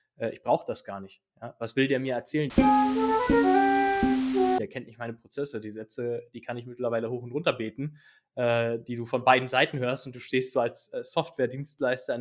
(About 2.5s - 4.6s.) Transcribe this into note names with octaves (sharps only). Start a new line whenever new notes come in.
C4 G#4
A4
A4
B4
C#4 A#4
F#4
G4
C4
G4
F#4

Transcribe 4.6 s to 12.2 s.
Der kennt nicht meine Prozesse. Die Sätze, die kann ich mittlerweile hoch und runter beten, äh, die du von beiden Seiten hörst und du stehst so als äh, Software-Dienstleister in